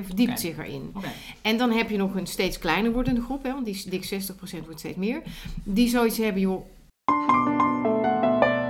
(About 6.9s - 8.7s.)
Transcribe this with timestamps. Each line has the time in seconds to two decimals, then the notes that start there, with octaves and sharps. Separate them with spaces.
7.08 D4 C6
7.28 B2 C6
7.34 D6
7.47 D4
7.60 C6
7.66 B2
7.85 A3 E5
8.04 A3 F#5
8.23 B2 E5
8.42 B2 D5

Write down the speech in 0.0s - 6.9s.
en verdiept zich erin. En dan heb je nog een steeds kleiner wordende groep, hè, want die dik 60% wordt steeds meer. Die zoiets hebben, joh,